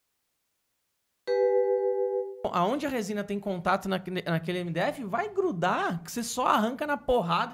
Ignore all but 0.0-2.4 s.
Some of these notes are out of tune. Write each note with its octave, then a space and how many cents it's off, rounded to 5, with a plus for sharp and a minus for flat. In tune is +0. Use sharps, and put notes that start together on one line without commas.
G4 +0 B4 +0 G#5 +0